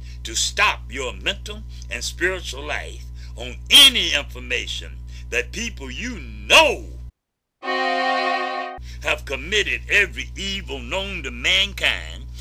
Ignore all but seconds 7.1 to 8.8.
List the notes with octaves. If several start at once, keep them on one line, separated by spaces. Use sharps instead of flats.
C4 F#4 D#5 F5 G5